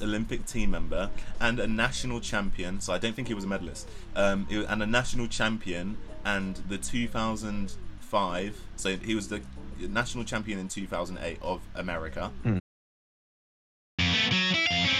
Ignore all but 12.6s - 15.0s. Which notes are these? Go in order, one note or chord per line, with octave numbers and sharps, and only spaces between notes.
F2
A3 B3
F#3
E4
F2 F5
C4 C#4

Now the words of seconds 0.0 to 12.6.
Olympic team member and a national champion. So I don't think he was a medalist. Um, was- and a national champion and the 2005. So he was the national champion in 2008 of America.